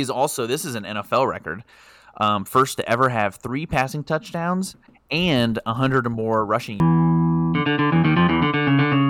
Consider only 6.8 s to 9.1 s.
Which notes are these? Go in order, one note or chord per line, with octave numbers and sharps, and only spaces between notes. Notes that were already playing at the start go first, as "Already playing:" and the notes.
Already playing: E2 E3
D3
D3
D3
E2 E3
D#2 D#3
F2 F3
E2 E3
D3
D3
C#3
D3
C#3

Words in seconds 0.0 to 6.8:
is also this is an NFL record, um, first to ever have three passing touchdowns and hundred or more rushing